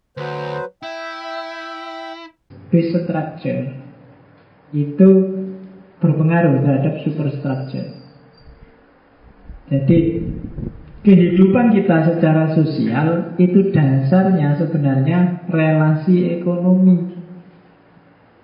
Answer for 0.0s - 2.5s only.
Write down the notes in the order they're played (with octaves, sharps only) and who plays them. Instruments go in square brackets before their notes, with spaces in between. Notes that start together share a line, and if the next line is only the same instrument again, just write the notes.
[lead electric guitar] D2 [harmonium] F#3 B4 C5
[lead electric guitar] E4 [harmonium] E5 G5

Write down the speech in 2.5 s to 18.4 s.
base structure itu berpengaruh terhadap superstructure. Jadi kehidupan kita secara sosial itu dasarnya sebenarnya relasi ekonomi.